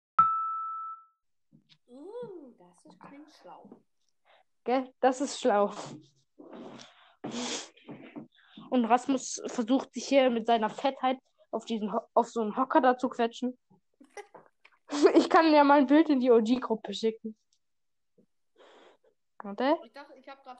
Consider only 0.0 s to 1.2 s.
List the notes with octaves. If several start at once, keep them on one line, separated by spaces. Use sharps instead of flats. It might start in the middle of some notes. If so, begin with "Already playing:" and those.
E6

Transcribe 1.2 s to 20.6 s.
Uh, das ist klingt schlau. Gell? Das ist schlau. Und Rasmus versucht sich hier mit seiner Fettheit auf, diesen, Ho- auf so einen Hocker da zu quetschen. Ich kann ja mal ein Bild in die OG-Gruppe schicken. Warte. Ich dachte, ich habe gerade